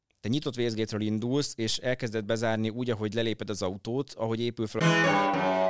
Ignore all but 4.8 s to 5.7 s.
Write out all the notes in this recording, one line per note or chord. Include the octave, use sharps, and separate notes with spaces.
E3 G#3
G2 C#5
F#2